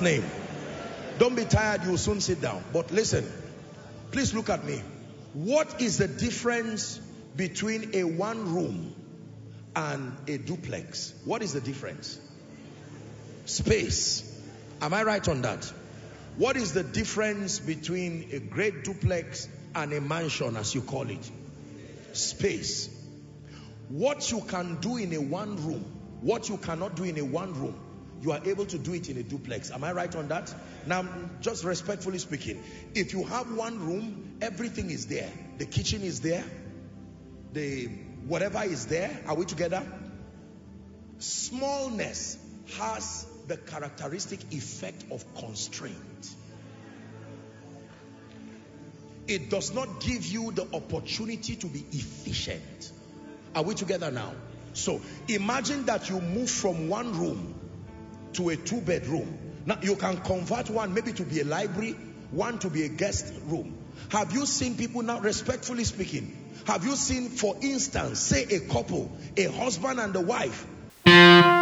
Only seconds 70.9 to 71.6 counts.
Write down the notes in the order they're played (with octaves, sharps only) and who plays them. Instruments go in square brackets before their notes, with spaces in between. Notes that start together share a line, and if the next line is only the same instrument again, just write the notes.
[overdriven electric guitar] F3 [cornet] F4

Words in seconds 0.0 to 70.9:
name don't be tired you will soon sit down but listen please look at me what is the difference between a one room and a duplex. What is the difference? Space. Am I right on that? What is the difference between a great duplex and a mansion as you call it? Space. What you can do in a one room, what you cannot do in a one room, you are able to do it in a duplex. Am I right on that? Now, just respectfully speaking, if you have one room, everything is there. The kitchen is there, the whatever is there. Are we together? Smallness has the characteristic effect of constraint. It does not give you the opportunity to be efficient. Are we together now? So imagine that you move from one room to a two bedroom. Now you can convert one maybe to be a library, one to be a guest room Have you seen people now, respectfully speaking, have you seen, for instance, say a couple, a husband and a wife,